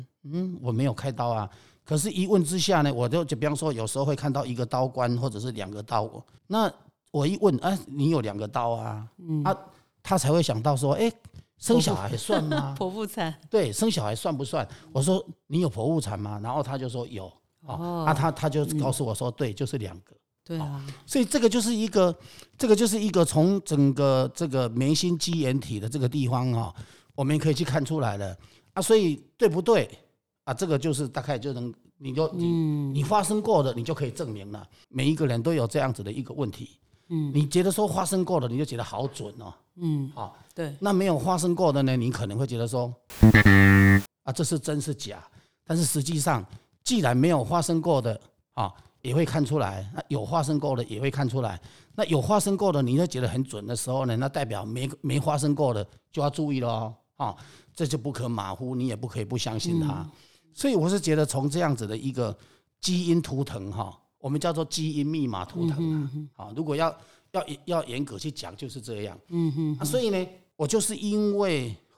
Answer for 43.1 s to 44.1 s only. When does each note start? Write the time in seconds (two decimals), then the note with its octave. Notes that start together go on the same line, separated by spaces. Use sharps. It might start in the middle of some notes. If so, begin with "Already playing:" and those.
43.23 A2
43.34 G#2
43.45 G2